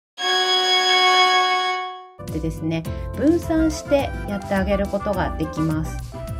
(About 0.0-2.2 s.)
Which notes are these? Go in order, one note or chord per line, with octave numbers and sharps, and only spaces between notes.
F#4 G#6